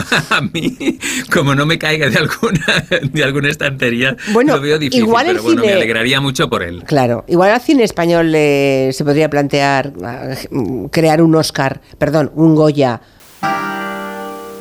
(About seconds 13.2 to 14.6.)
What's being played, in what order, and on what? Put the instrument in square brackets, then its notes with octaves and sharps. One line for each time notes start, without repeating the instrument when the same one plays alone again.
[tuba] G3 [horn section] A#3 D4 [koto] E4 G4 A#4 [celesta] G5